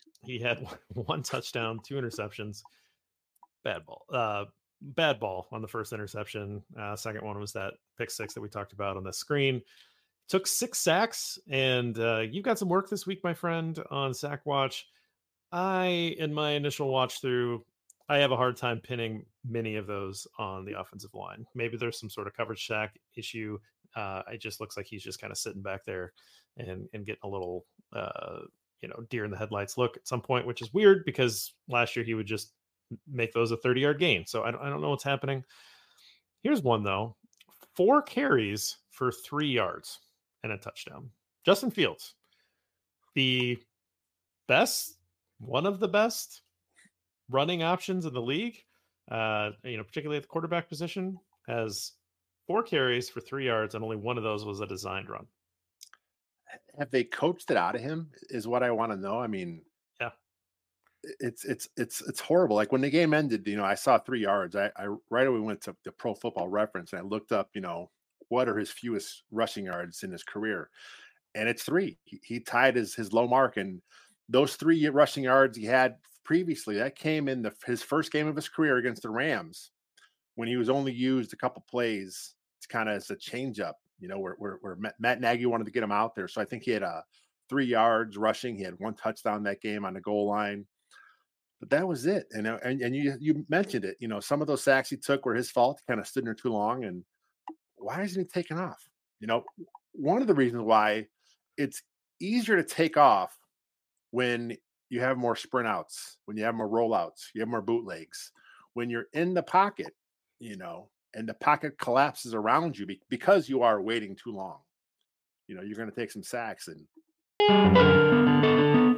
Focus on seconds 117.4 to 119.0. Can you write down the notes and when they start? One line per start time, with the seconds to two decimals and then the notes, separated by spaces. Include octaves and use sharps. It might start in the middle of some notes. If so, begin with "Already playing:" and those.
Already playing: G#4
117.49 G3
117.64 F#2
117.75 B4
117.79 D3 A#4
117.95 D3
118.12 B3
118.27 D3
118.43 B3 A4
118.58 D3
118.74 B3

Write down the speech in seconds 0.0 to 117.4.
he had one touchdown, two interceptions. Bad ball. Uh, bad ball on the first interception. Uh, second one was that pick six that we talked about on the screen. Took six sacks, and uh, you've got some work this week, my friend, on Sack Watch. I, in my initial watch through, I have a hard time pinning many of those on the offensive line. Maybe there's some sort of coverage sack issue. Uh, it just looks like he's just kind of sitting back there and and getting a little uh, you know deer in the headlights look at some point, which is weird because last year he would just make those a 30 yard gain. So I don't, I don't know what's happening. Here's one though: four carries for three yards and a touchdown. Justin Fields, the best, one of the best running options in the league. Uh, you know, particularly at the quarterback position, has four carries for three yards, and only one of those was a designed run. Have they coached it out of him? Is what I want to know. I mean, yeah, it's it's it's it's horrible. Like when the game ended, you know, I saw three yards. I, I right away went to the Pro Football Reference and I looked up, you know, what are his fewest rushing yards in his career, and it's three. He, he tied his his low mark, and those three rushing yards he had previously that came in the his first game of his career against the Rams when he was only used a couple plays it's kind of as a changeup, you know, where, where, where Matt Nagy wanted to get him out there. So I think he had a uh, three yards rushing. He had one touchdown that game on the goal line. But that was it. And, and and you you mentioned it. You know, some of those sacks he took were his fault. He kind of stood there too long. And why isn't he taking off? You know, one of the reasons why it's easier to take off when you have more sprint outs, when you have more rollouts, you have more bootlegs. When you're in the pocket, you know, and the pocket collapses around you because you are waiting too long. You know, you're going to take some sacks, and